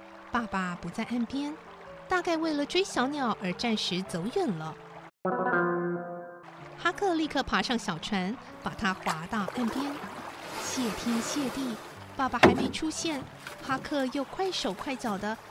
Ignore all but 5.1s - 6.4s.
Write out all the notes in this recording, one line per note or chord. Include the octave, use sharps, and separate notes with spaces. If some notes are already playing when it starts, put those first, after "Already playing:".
F#3
B3
F#3
B3
F3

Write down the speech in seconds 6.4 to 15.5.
哈克立刻爬上小船，把它划到岸边。谢天谢地，爸爸还没出现，哈克又快手快脚地